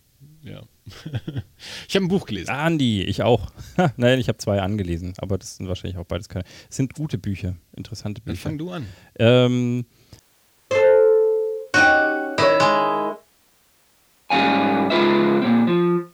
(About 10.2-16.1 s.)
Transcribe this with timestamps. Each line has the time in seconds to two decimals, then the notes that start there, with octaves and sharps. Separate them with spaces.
10.71 A4 C5
11.74 C#4 D#4 F#4 G4
12.38 D#3 E4 C#5 D#5
12.60 G#3
14.30 G#2 G3 C#4 F5 G#5
14.90 C#3 G#3 B3 F4 B4 E5
15.42 A#2 C4
15.67 F3